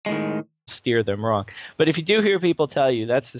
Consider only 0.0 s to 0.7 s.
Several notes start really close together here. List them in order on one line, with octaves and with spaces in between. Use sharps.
G#3 A2 D#3